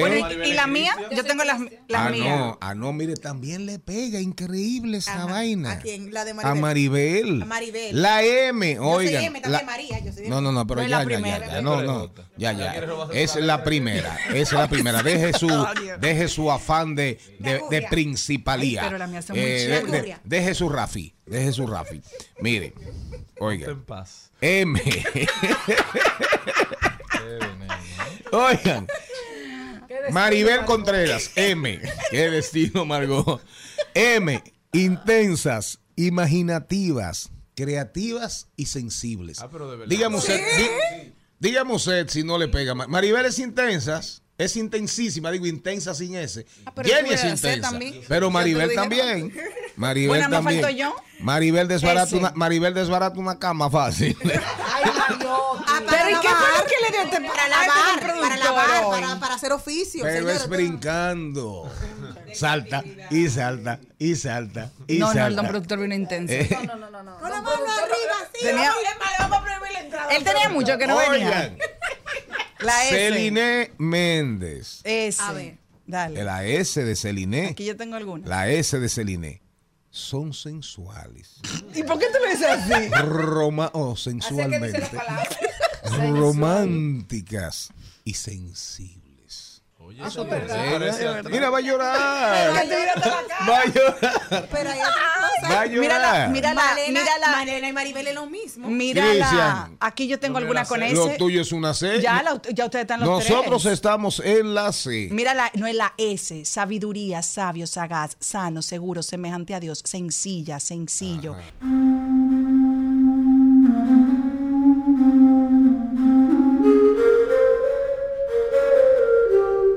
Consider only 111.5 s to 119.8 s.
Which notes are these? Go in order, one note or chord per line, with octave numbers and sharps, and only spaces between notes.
C4
C4
C4
A#3
C4
C#4
C4
C4
A#3
C4
E4
C#4
G#4
A#4
C5
C#5
A#4
C#5
C5
C5
A#4
G4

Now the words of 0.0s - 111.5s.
Bueno, y, y la mía, yo tengo las, las ah, mías. no, ah, no, mire, también le pega, increíble esa Ajá. vaina. ¿A quién? La de A Maribel. A Maribel. La M, Yo soy oigan. M, también la- María, yo soy No, no, no, pero No ya, ya, ya, ya, no, no, ya, ya. Es la primera, es la primera. Deje su, deje su afán de, de, de principalía. Ay, pero la mía son muy Eh, de- chéveres. de- deje su Rafi, deje su Rafi. Mire, oiga. en paz. M. Oigan. Maribel Contreras, M. Qué destino, Margot. M. Intensas, imaginativas, creativas y sensibles. Ah, pero de verdad. Dígame usted, dígame usted si no le pega. Ma- Maribel es intensas, es intensísima, digo intensa sin S. Ah, pero Jenny es intensa, pero Maribel también. Maribel Bueno, me también. falto yo. Maribel desbarata una, Maribel desbarata una cama fácil. Ah, para Pero ¿y qué fue lavar, lo que le dio este Para Ay, lavar, para productor lavar, para, para hacer oficio. Pero es brincando. Salta y salta y salta y No, no, salta. el don productor vino intenso. Eh. Con la mano arriba, sí. Tenía- vamos a prohibir la entrada. Él tenía mucho que no venía. Oigan, La S. Celine Méndez. S. A ver. Dale. La S de Celine. Aquí yo tengo alguna. La S de Celine. Son sensuales. ¿Y por qué tú lo dices así? Roma o sensualmente. Románticas y sensibles. Oye, Ah, eso es verdad. Mira, va a llorar. Va a llorar. Pero cosa. Va a llorar. Mírala, mírala, Malena, mírala. Malena y Maribel es lo mismo. Mírala. Cristian. Aquí yo tengo No, alguna con. S. Lo tuyo es una C. Ya, la- ya ustedes están los Nosotros tres. estamos en la C. Mira, la, no es la S, sabiduría, sabio, sagaz, sano, seguro, semejante a Dios, sencilla, sencillo,